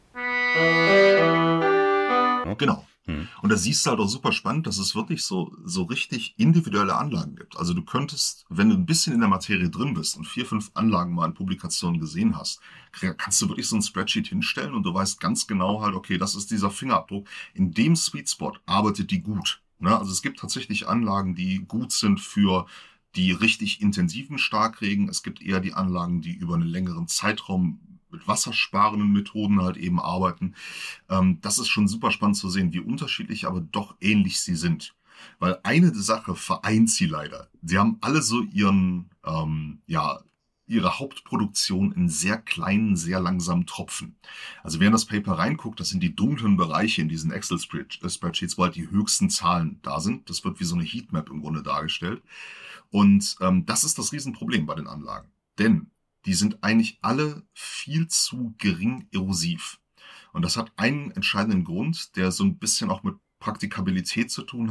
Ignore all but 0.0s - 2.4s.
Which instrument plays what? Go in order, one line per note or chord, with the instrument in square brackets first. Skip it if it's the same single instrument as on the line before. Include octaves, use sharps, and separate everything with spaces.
[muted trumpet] B3
[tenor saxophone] E3
G3
E3
[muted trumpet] D4 [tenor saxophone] G4
[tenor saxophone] B3